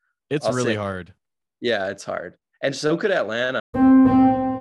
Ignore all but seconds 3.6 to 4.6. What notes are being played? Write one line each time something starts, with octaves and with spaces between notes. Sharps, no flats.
C4
C4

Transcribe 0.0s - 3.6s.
it's I'll really say, hard. Yeah, it's hard. And so could Atlanta.